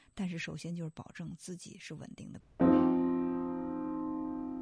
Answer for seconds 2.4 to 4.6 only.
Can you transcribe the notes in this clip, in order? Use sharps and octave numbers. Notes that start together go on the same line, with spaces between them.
F3 C4 D#4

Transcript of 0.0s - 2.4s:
但是首先就是保证自己是稳定的。